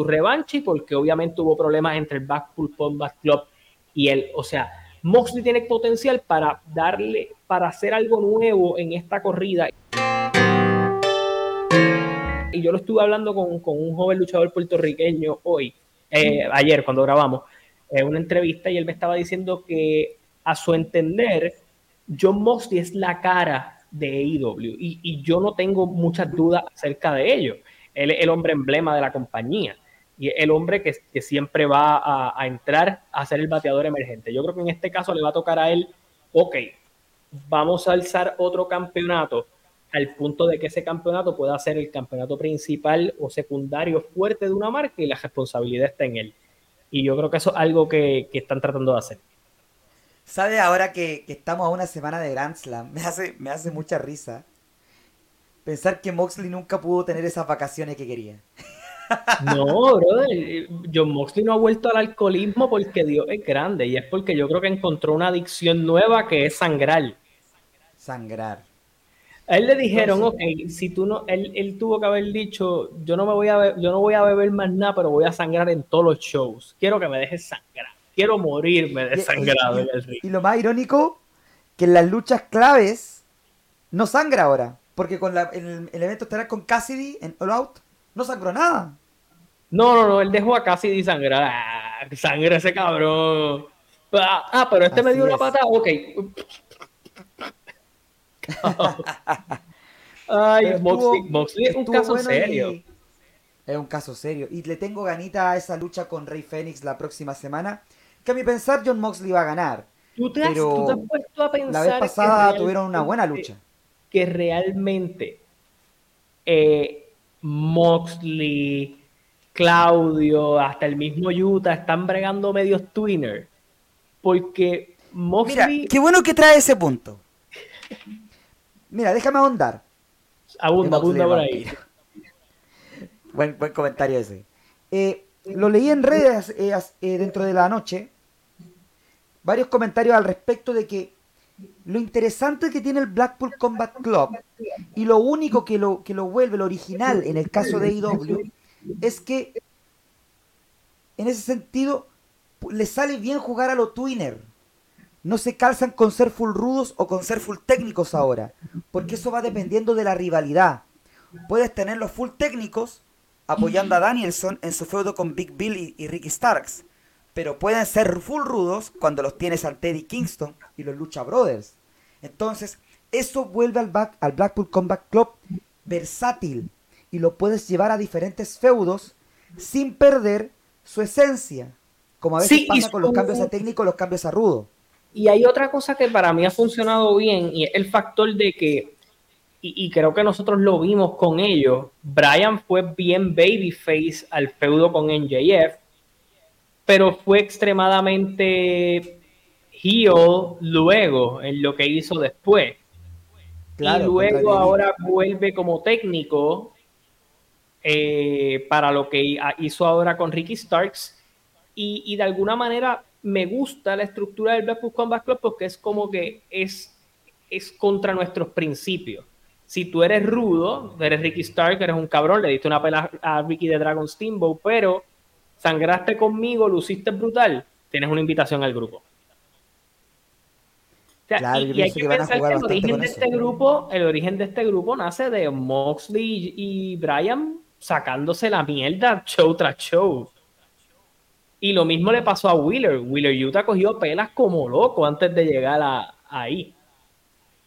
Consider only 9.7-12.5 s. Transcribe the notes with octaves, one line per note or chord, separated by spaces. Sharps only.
A#2 C4
A2 D#3 F#3 B3 G4 C5
A4 D5
D3 E3 A#3 C#4 E4 C5 C6
C#2 B6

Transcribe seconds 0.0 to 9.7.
revanche, porque obviamente hubo problemas entre el Backpool Combat Club y él. O sea, Moxley tiene potencial para darle, para hacer algo nuevo en esta corrida.